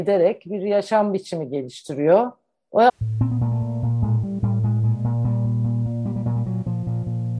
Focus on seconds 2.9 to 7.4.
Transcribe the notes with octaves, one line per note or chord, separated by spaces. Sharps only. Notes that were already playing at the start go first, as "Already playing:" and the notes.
A2
A#2 C4
B3
A#2 A3
A3
A#2
A#2
A2 G#3
A2 G3
A2 G3
A2 G#3
A#2 G#3
A#2
A#2 G3
A#2
A#2
A#2
A#2 G3
G3
A#2 F#3
G3
A#2 F#3
A#2 F3
A#2
A#2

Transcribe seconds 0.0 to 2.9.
ederek bir yaşam biçimi geliştiriyor. Ve